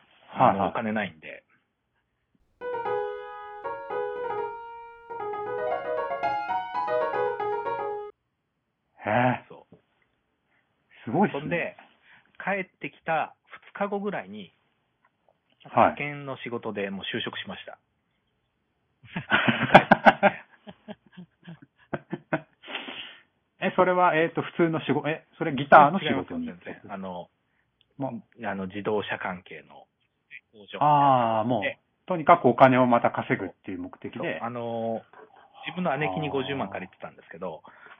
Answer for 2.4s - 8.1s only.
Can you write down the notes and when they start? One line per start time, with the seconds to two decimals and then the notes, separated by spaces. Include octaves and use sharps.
2.61 B4
2.73 A#4
2.85 G#4 B4
3.64 A#4 C#5
3.90 G#4 B4
4.16 B4
4.24 A#4
4.30 G#4
4.38 A#4
5.10 A#4
5.20 G#4
5.33 G#4
5.46 G#4 B4
5.58 B4 D#5
5.67 F#5
5.71 C#5 F5
5.84 B4 D#5
5.97 A#4 C#5
6.10 C#5 F5
6.23 F5 G#5
6.49 F#5 A#5
6.74 G#5 B5
6.88 B4 D#5
7.01 A#4 C#5
7.13 G#4 B4
7.26 A#4
7.40 G#4
7.52 A#4
7.65 A#4 C#5
7.79 G#4